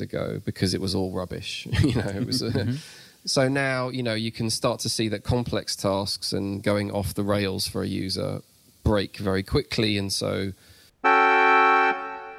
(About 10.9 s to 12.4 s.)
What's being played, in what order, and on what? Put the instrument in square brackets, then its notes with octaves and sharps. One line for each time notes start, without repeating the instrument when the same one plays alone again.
[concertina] C#4 F#4 A4 G5 E6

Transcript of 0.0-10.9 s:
ago because it was all rubbish. you know, it was. uh, so now you know you can start to see that complex tasks and going off the rails for a user break very quickly, and so